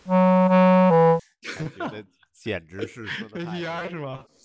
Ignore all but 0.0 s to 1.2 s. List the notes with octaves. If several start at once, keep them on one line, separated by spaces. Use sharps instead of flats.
F#3
F#3
E3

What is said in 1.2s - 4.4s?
觉得 简直是 API 是吧？